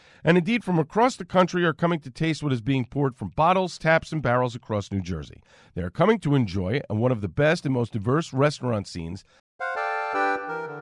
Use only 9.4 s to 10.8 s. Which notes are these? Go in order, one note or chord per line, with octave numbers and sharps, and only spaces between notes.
C5 F5 F#5
A4 D5 F5 G5 A5
D4 G4 B4 D5 G5 E6
E3 A#4
D3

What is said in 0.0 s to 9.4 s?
and indeed from across the country, are coming to taste what is being poured from bottles, taps, and barrels across New Jersey. They are coming to enjoy one of the best and most diverse restaurant scenes